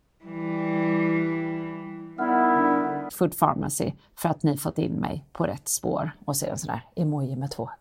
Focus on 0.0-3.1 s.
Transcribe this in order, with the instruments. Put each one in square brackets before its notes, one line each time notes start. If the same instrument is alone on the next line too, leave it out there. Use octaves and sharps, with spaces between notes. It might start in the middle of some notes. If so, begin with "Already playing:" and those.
[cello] E3 G3
[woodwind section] D#3 G3 B3 [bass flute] D#4 [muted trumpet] E4 [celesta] F#5 F6
[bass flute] D3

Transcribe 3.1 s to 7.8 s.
Food Pharmacy för att ni fått in mig på rätt spår. Och så en sån där emoji med två